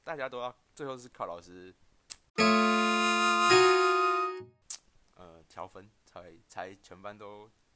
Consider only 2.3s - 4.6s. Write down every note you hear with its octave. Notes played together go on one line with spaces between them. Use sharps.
A3 F4 C#5 D#6
D#4 F#4 G#5